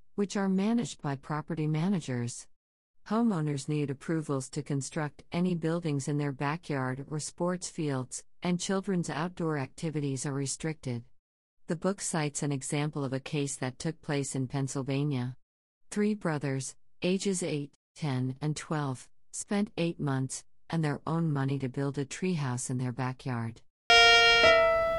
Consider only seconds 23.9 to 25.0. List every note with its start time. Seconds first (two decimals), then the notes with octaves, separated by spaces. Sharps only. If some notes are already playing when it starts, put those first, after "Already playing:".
Already playing: A#4 F5
24.43 E5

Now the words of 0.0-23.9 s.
which are managed by property managers. Homeowners need approvals to construct any buildings in their backyard or sports fields, and children's outdoor activities are restricted. The book cites an example of a case that took place in Pennsylvania. Three brothers, ages 8, 10, and 12, spent eight months and their own money to build a treehouse in their backyard.